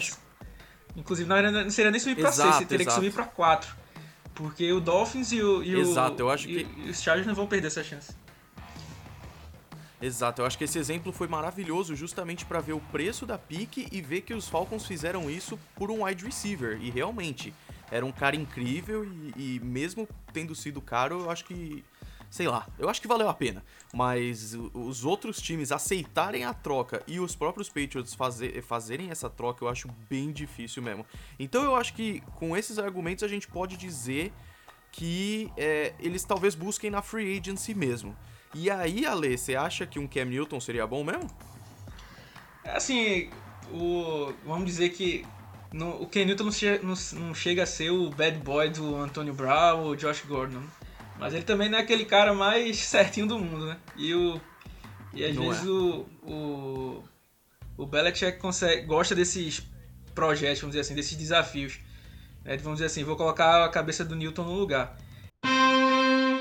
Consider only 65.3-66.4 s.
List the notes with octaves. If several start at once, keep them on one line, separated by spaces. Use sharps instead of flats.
C4 C5
C5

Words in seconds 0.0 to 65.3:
acho- Inclusive não, seria nem subir Exato, 6, teria exato. que subir pra 4. Porque o Dolphins e, o, e, o- Exato, eu acho e- que- os Chargers não vão perder essa chance. Exato, eu acho que esse exemplo foi maravilhoso justamente pra ver o preço da pique e ver que os Falcons fizeram isso por um wide receiver. E realmente, era um cara incrível e, e mesmo tendo sido caro, eu acho que. Sei lá, eu acho que valeu a pena. Mas os outros times aceitarem a troca e os próprios Patriots fazer, fazerem essa troca, eu acho bem difícil mesmo. Então eu acho que com esses argumentos a gente pode dizer que é, eles talvez busquem na free agency mesmo. E aí, Ale, você acha que um Cam Newton seria bom mesmo? Assim, o, vamos dizer que no, o Ken Newton não, che- não- não chega a ser o bad boy do Antonio Brown ou Josh Gordon. Mas ele também não é aquele cara mais certinho do mundo, né? E, o, e às Não vezes é. o, o, o Belichick consegue, gosta desses projetos, vamos dizer assim, desses desafios. né? Vamos dizer assim, vou colocar a cabeça do Newton no lugar.